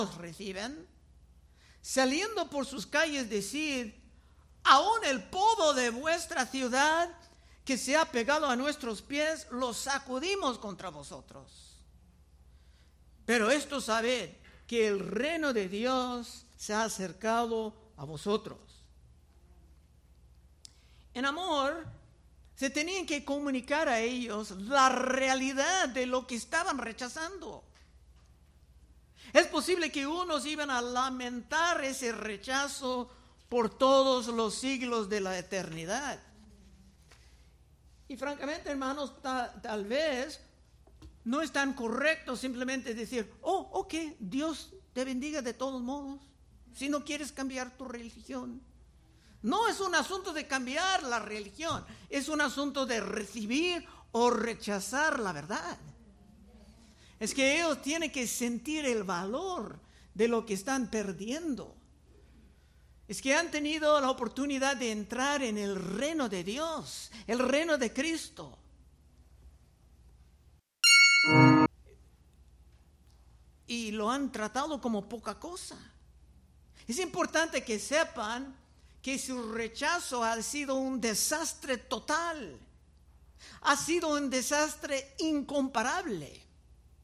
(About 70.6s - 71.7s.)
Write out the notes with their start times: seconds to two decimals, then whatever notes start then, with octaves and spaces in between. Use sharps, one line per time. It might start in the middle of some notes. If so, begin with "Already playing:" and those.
70.84 F6 C#7
71.27 C3 D#3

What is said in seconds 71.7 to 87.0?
Y lo han tratado como poca cosa. Es importante que sepan que su rechazo ha sido un desastre total, ha sido un desastre incomparable.